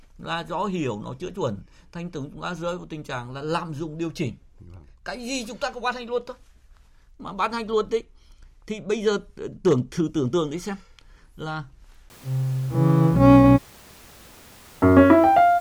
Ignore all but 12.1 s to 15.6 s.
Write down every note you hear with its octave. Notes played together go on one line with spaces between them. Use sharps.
C3
C#3 E3
B1 C#4
F#2
C#4
E4
G5
F5